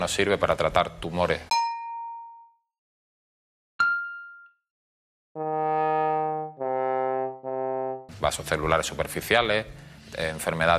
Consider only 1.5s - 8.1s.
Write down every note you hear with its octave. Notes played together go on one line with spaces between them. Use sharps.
A#5
F6
D#3
C3
C3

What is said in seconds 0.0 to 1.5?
nos sirve para tratar tumores